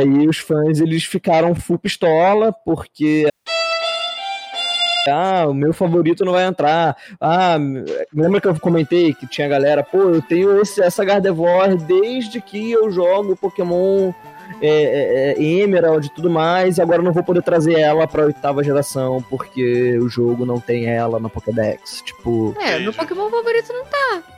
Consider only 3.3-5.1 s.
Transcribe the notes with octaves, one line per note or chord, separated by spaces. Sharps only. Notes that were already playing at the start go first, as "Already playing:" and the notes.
E5
F5
G5
F5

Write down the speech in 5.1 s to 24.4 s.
ah, o meu favorito não vai entrar. Ah, lembra que eu comentei que tinha galera, pô, eu tenho esse, essa Gardevoir desde que eu jogo Pokémon é, é, é, Emerald e tudo mais, e agora eu não vou poder trazer ela pra oitava geração porque o jogo não tem ela na Pokédex. Tipo, É, meu Entendi. Pokémon favorito não tá.